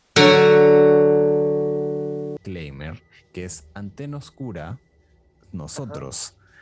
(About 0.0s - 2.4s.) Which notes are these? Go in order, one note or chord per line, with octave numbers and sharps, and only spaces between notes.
D3 F#3 F#4 C#5